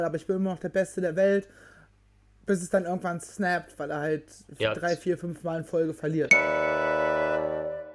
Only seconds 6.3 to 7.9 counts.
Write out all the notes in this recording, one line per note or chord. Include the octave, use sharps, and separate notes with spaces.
D#2 B4 D5 E5 C#7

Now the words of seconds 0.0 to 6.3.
aber ich bin immer noch der Beste der Welt. Bis es dann irgendwann snappt, weil er halt ja, drei, vier, fünf Mal in Folge verliert.